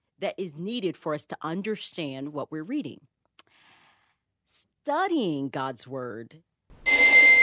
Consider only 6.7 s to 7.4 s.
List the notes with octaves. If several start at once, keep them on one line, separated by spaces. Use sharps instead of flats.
C7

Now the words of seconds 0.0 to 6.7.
that is needed for us to understand what we're reading. studying God's word